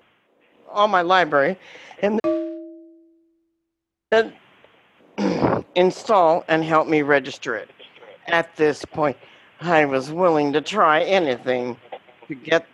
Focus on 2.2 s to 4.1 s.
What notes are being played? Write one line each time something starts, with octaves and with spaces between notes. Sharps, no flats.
E4 D#5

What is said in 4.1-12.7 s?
then install and help me register it. At this point, I was willing to try anything to get